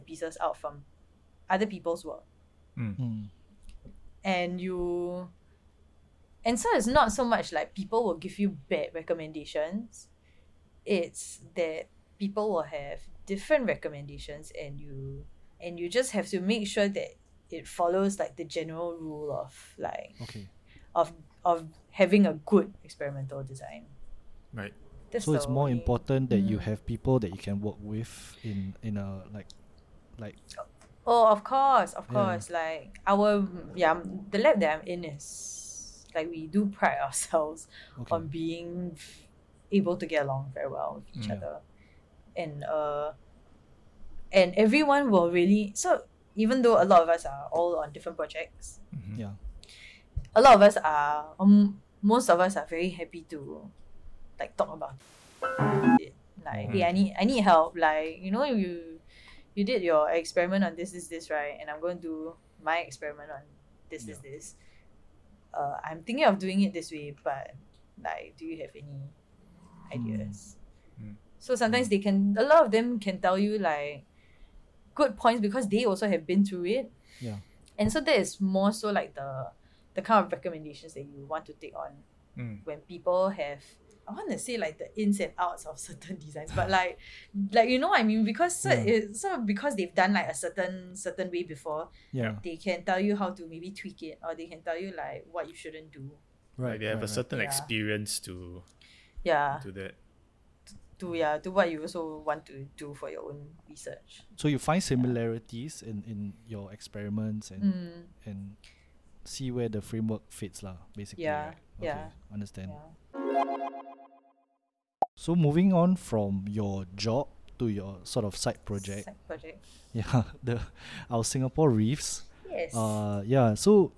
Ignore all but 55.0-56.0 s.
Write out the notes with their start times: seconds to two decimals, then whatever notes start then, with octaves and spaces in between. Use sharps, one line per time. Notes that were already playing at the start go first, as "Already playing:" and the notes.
55.42 C5 E6 F#6
55.58 D2 D3 G#3
55.72 G4
55.83 A2 E3 B3 C4 G#5 G#6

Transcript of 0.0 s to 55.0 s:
pieces out from other people's work Mm. Mm. and you and so it's not so much like people will give you bad recommendations it's that people will have different recommendations and you and you just have to make sure that it follows like the general rule of like Okay. of of having a good experimental design right That's so it's the more only- important that you Mm. have people that you can work with in in a like like Oh, of course, of Yeah. course. Like our yeah, the lab that I'm in is like we do pride ourselves okay. on being able to get along very well with each Yeah. other, and uh, and everyone will really so even though a lot of us are all on different projects, Yeah. a lot of us are um, most of us are very happy to like talk about